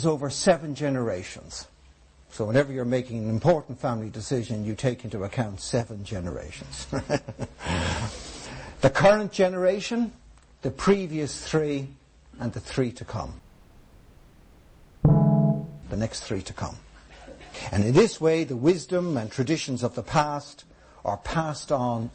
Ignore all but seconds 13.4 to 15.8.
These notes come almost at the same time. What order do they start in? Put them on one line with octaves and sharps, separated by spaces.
D3 E3 G#3